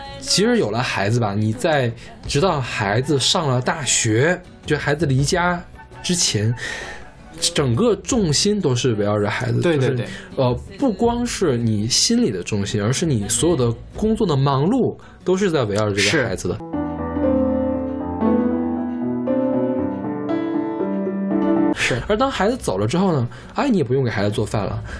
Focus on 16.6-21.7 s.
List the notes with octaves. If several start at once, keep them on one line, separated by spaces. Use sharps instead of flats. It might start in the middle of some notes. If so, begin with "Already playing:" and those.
Already playing: E3
E2 D4
E2
D4
A2 C4
D4
D3
F2
A3
B3 E4
E4
E4
B2
C4 D4
B2
G2
D3
E4
D3
G3
G3
D3 E4
D4
E4
D3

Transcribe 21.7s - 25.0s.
是而当孩子走了之后呢，哎，你也不用给孩子做饭了，